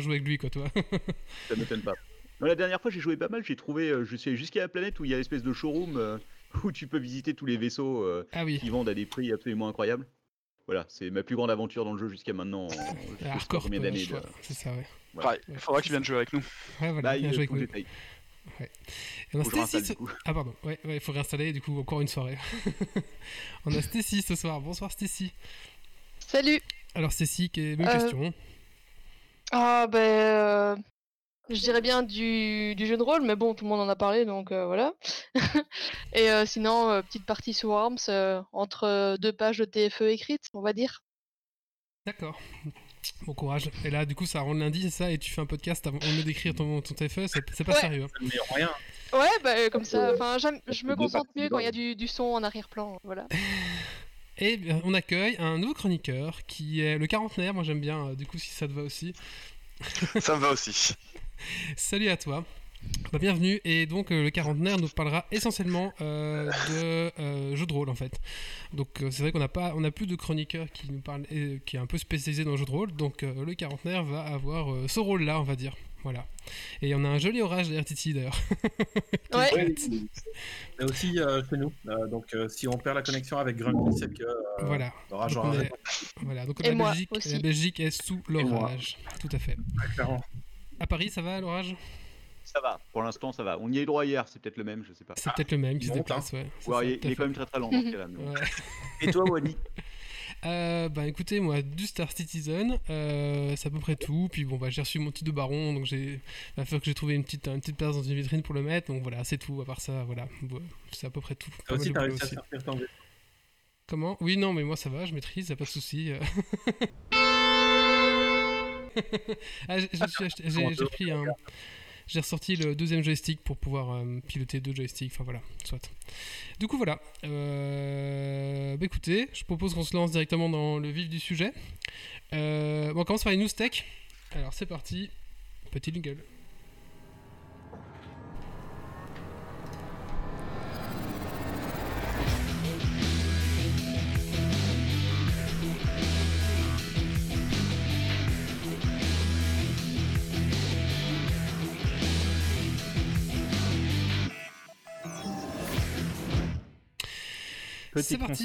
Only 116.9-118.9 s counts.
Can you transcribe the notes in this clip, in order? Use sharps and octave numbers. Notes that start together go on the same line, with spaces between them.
B3 A4 C5